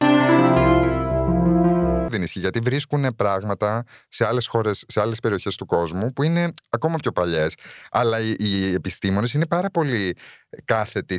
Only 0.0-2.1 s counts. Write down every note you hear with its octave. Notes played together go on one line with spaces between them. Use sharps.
C3 D4
C3
E4
F3
C2 F4
C2
E4
C2
C2
F3
F3
F3
C2